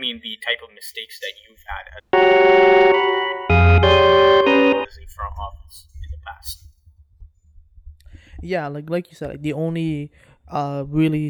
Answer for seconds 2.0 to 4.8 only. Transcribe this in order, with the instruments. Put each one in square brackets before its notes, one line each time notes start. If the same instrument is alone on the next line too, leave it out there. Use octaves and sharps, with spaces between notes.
[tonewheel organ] F#4 G4 C#5 F#5 A#5
B5
F2 G#4 F5 D#6
G4 C#5 D5 C6 G6
C#4 B4 A#5 D#6